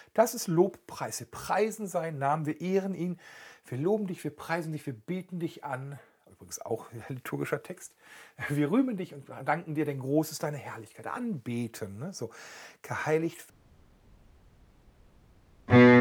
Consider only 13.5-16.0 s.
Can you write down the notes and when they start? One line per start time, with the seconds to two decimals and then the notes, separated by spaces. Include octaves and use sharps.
15.70 B2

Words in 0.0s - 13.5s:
das ist Lobpreis. Wir preisen seinen Namen, wir ehren ihn, wir loben dich, wir preisen dich, wir beten dich an. Übrigens auch liturgischer Text. Wir rühmen dich und danken dir, denn groß ist deine Herrlichkeit. Anbeten. Ne? So, geheiligt